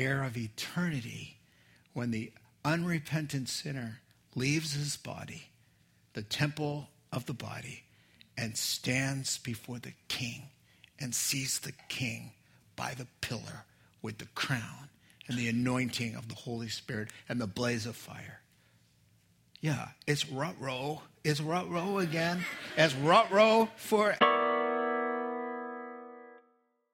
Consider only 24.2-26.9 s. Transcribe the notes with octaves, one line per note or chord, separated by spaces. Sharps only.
B3 E4 A#4 D5 C#6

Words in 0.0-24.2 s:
air of eternity when the unrepentant sinner leaves his body, the temple of the body, and stands before the king and sees the king by the pillar with the crown and the anointing of the Holy Spirit and the blaze of fire. Yeah, it's rut It's rut again. It's rut for